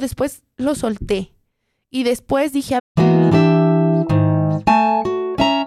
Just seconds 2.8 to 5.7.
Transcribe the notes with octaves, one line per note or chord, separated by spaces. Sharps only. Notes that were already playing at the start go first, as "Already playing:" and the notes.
E3 G#3 A#3 B3 F#4
E3 D4 G4 E5
G#2 D#3
A3 G#5 A5
F#4
C#4 E5 A#5